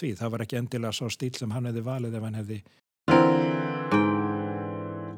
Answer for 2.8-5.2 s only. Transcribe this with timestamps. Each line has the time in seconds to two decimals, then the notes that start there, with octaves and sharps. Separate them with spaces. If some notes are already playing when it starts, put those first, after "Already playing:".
3.08 D3 E3 C4 F4 A#4
3.91 G#2 G5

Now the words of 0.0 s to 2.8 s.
því. Það var ekki endilega svo stíl sem hann hefði valið ef hann hefði